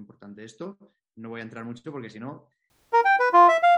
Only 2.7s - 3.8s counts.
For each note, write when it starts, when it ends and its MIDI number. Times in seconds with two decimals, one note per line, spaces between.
2.93 3.01 70
3.05 3.16 79
3.20 3.29 71
3.33 3.47 65
3.48 3.57 76
3.63 3.75 77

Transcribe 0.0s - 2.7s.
importante esto. No voy a entrar mucho porque si no,